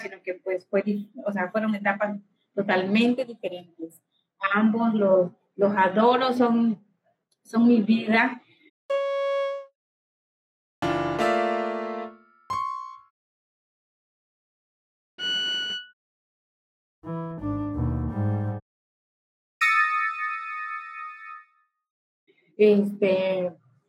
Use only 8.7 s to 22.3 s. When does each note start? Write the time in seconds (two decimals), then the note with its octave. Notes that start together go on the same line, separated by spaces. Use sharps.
8.90 C#5
10.82 F#1 E3 D4 F4
11.19 A3 A#3 F4 D5 E5 F5
12.50 C6 C#6
15.20 F#6
17.04 E3
17.40 G#1 D4
17.73 D#2 B2
18.10 G#2 G3
19.61 D#6 E6 A6 A#6 C#7 D#7